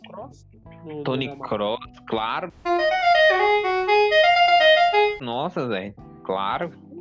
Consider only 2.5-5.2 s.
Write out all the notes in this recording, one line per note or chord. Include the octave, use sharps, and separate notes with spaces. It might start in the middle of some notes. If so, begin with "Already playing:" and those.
F4
D#5
F#5
F5
D#5
F#4
G#4
F#4
G#4
D#5
F5
F5
F5
D#5
F5
G#4